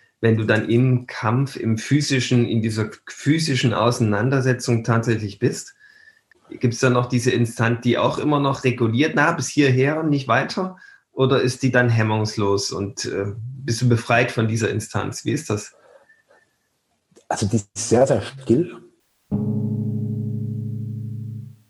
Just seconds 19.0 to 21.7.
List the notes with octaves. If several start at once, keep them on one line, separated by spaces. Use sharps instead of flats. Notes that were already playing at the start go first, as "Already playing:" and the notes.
A2 C#3 G#3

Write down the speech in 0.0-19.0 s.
wenn du dann im Kampf, im physischen, in dieser physischen Auseinandersetzung tatsächlich bist? Gibt es da noch diese Instanz, die auch immer noch reguliert, na, bis hierher und nicht weiter? Oder ist die dann hemmungslos und äh, bist du befreit von dieser Instanz? Wie ist das? Also die ist sehr, sehr still.